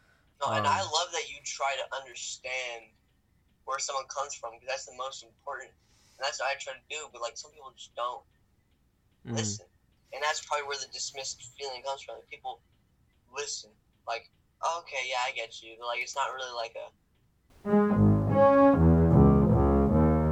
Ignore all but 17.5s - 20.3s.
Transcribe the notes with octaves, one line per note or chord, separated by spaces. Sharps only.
G#3
G#1
C#4
E2
C#2
C#2
D#2